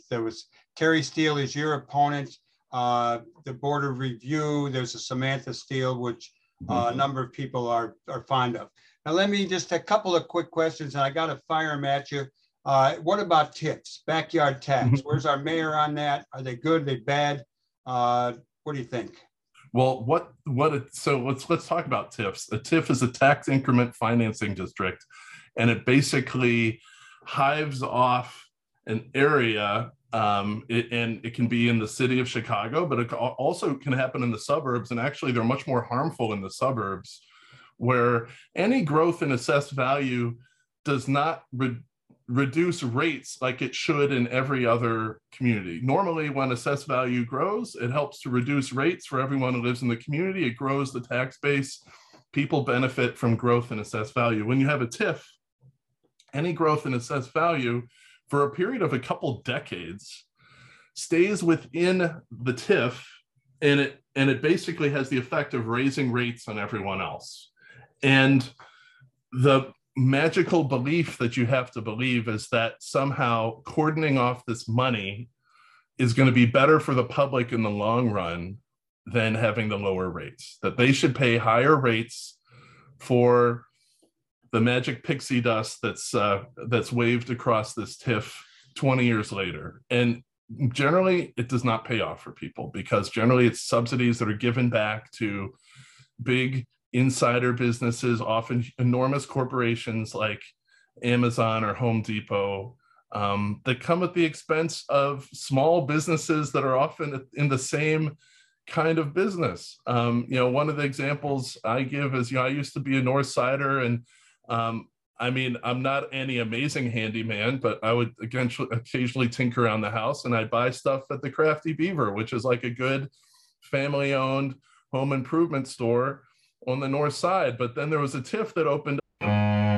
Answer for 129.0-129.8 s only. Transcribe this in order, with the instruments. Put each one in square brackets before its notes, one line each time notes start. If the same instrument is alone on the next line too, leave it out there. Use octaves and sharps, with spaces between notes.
[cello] G#2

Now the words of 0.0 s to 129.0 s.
there was Terry Steele is your opponent. Uh, the Board of Review, there's a Samantha Steele, which uh, mm-hmm. a number of people are, are fond of. Now, let me just a couple of quick questions, and I got to fire them at you. Uh, what about TIFs, backyard tax? Mm-hmm. Where's our mayor on that? Are they good? Are they bad? Uh, what do you think? Well, what what so let's let's talk about TIFs. A TIF is a tax increment financing district, and it basically hives off an area um, it, and it can be in the city of Chicago, but it also can happen in the suburbs. And actually, they're much more harmful in the suburbs, where any growth in assessed value does not re- reduce rates like it should in every other community. Normally, when assessed value grows, it helps to reduce rates for everyone who lives in the community. It grows the tax base. People benefit from growth in assessed value. When you have a TIF, any growth in assessed value for a period of a couple decades stays within the TIF and it and it basically has the effect of raising rates on everyone else. And the magical belief that you have to believe is that somehow cordoning off this money is going to be better for the public in the long run than having the lower rates. That they should pay higher rates for the magic pixie dust that's uh, that's waved across this TIF 20 years later. And generally, it does not pay off for people because generally it's subsidies that are given back to big insider businesses, often enormous corporations like Amazon or Home Depot, um, that come at the expense of small businesses that are often in the same kind of business. Um, you know, one of the examples I give is, you know, I used to be a North Sider, and um, I mean, I'm not any amazing handyman, but I would occasionally tinker around the house, and I'd buy stuff at the Crafty Beaver, which is like a good family-owned home improvement store on the north side. But then there was a TIF that opened